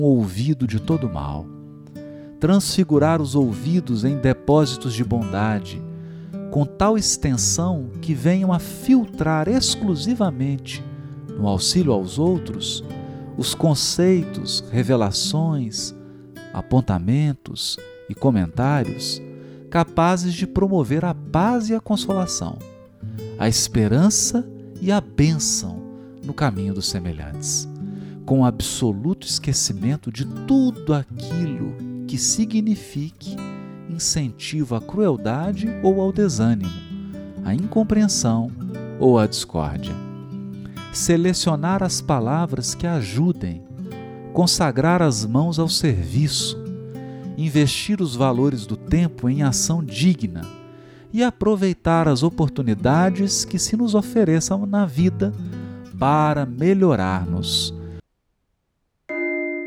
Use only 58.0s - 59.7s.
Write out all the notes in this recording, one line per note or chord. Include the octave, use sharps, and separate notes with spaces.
D4 F4 D#5 C7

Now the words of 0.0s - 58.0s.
o ouvido de todo mal. Transfigurar os ouvidos em depósitos de bondade, com tal extensão que venham a filtrar exclusivamente, no auxílio aos outros, os conceitos, revelações, apontamentos e comentários capazes de promover a paz e a consolação, a esperança e a bênção no caminho dos semelhantes, com absoluto esquecimento de tudo aquilo que signifique incentivo à crueldade ou ao desânimo, à incompreensão ou à discórdia. Selecionar as palavras que ajudem, consagrar as mãos ao serviço, investir os valores do tempo em ação digna. E aproveitar as oportunidades que se nos ofereçam na vida para melhorar-nos,